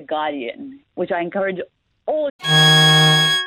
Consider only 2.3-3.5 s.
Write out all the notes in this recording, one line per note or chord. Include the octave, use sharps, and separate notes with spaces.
D#3 F#4 G#6